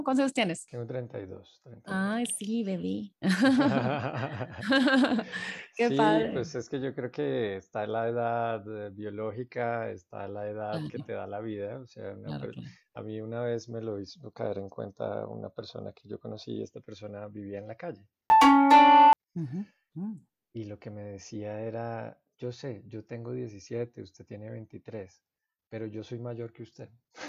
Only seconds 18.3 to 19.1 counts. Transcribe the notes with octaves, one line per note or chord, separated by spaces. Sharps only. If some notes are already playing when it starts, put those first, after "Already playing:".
Already playing: A5
C#4
D4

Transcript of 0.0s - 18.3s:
¿Cuántos años tienes? Tengo 32. Ay, sí, bebí. Qué sí, pues es que yo creo que está la edad biológica, está la edad que te da la vida. O sea, a mí una vez me lo hizo caer en cuenta una persona que yo conocí, esta persona vivía en la calle.